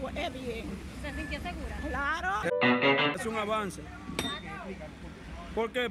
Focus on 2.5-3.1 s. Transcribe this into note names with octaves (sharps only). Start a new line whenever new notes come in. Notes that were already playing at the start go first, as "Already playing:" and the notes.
Already playing: B4 D5
B2
C#3
D3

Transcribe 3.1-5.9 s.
Es un avance. ¿Por qué?